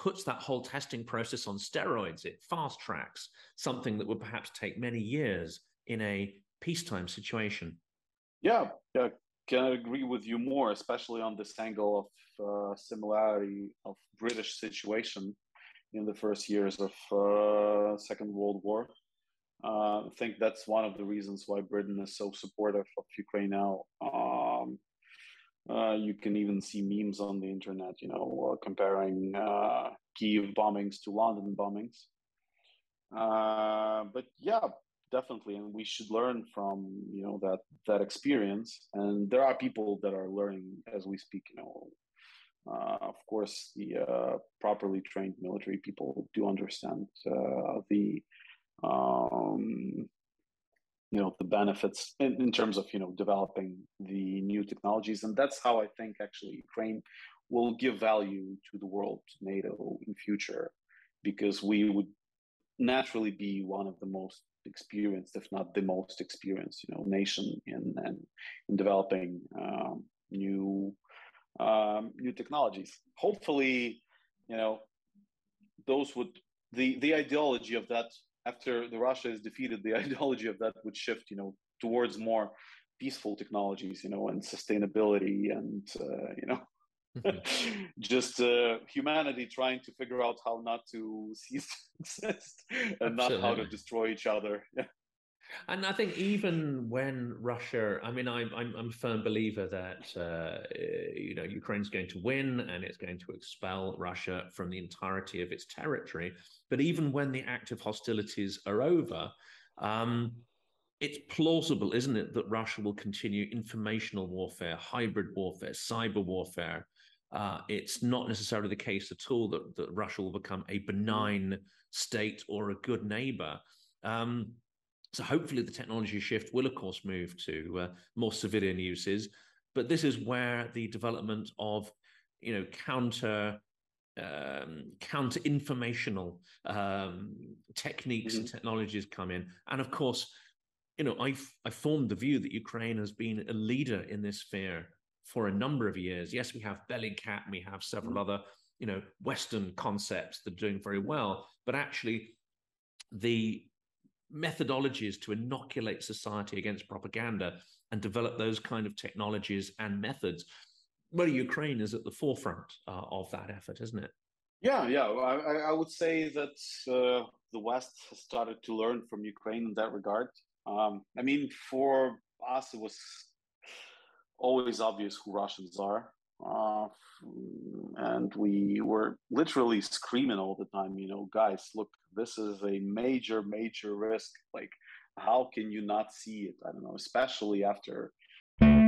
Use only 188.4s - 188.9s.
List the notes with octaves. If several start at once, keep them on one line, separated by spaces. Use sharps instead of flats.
C#2 A3